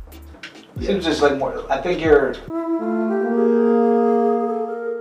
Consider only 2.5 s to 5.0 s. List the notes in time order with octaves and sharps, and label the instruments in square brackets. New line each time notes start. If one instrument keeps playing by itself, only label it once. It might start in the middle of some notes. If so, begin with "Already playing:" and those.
Already playing: [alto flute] E4
[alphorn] A3 [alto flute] F4
[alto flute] G4
[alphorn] A#3
[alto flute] G#4
A4
A#4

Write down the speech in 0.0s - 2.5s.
Seems just like more. I think you're